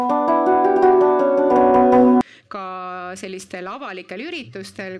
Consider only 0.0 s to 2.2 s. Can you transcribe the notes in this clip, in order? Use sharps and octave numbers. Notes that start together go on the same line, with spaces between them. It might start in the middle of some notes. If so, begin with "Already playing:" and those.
Already playing: B3
D4
E4
F#4
G4
G4
F#4
D4
C#4
D4
B3
C#4
B3
B3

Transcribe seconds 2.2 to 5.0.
ka sellistel avalikel üritustel,